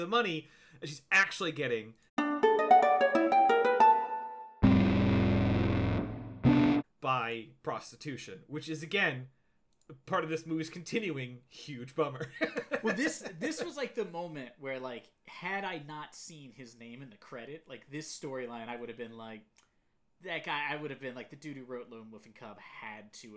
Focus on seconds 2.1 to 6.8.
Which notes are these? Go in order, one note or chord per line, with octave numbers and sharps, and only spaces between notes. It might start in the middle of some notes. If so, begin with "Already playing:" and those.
D4
A4
D#5
F#5
D5
C#5
E4
G5
A#4
B4
A5
F1 A2 G3 C4
C3 B3 C#4 D4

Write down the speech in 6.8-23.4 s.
by prostitution, which is again part of this movie's continuing huge bummer. well, this this was like the moment where like had I not seen his name in the credit, like this storyline, I would have been like. That guy, I would have been like the dude who wrote Lone Wolf and Cub had to